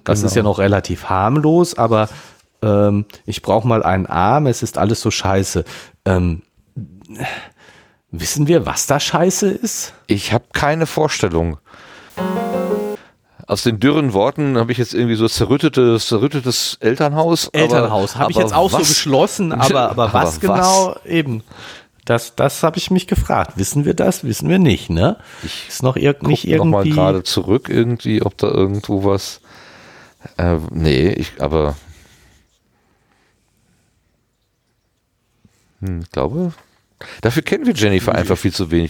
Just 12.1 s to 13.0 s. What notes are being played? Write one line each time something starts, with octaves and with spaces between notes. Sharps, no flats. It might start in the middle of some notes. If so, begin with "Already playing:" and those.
F#3 G#3
F#3 A#3
F#3 C4
G#3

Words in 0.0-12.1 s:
Das Genau. ist ja noch relativ harmlos, aber ähm, ich brauche mal einen Arm, es ist alles so scheiße. Ähm, wissen wir, was da scheiße ist? Ich habe keine Vorstellung.